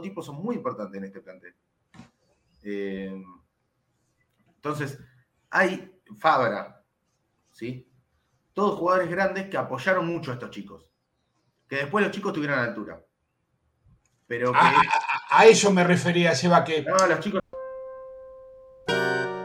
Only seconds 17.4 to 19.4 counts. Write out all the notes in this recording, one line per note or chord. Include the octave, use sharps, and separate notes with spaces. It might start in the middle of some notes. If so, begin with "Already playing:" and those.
C5
C3 F#3 F#4 A#4 D5 F#5 G6